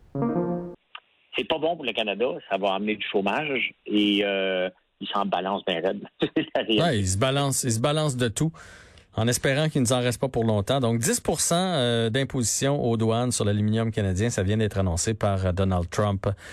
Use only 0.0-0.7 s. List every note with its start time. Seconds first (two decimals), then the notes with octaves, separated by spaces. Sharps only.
0.15 C#3
0.22 A#3
0.29 D#4
0.36 F3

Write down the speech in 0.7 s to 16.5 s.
C'est pas bon pour le Canada, ça va amener du chômage et euh, il s'en balance bien raide. ouais, il se balance, il se balance de tout en espérant qu'il ne nous en reste pas pour longtemps. Donc 10% euh, d'imposition aux douanes sur l'aluminium canadien, ça vient d'être annoncé par Donald Trump.